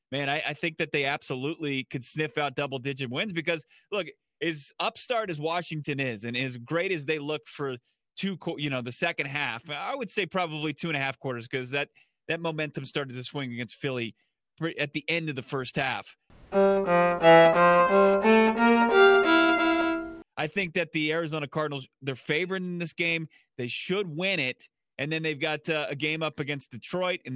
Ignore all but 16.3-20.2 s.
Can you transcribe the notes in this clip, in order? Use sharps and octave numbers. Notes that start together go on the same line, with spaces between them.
G3
F3
E3 E5
F3 C5
G3
A3 A4
A#3 A#4
G4 F5
E4 F5
E4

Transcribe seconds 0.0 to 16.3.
man, I, I think that they absolutely could sniff out double digit wins because look, as upstart as Washington is, and as great as they look for two, you know, the second half, I would say probably two and a half quarters because that that momentum started to swing against Philly at the end of the first half.